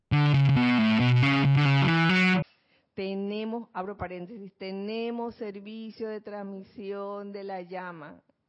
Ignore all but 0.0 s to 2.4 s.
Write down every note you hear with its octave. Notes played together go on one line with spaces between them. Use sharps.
D3
C#3
C#3
B2
A2
B2
C#3
C#3
D3
C#3
F#3
E3
F#3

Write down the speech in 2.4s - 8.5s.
tenemos, abro paréntesis, tenemos servicio de transmisión de la llama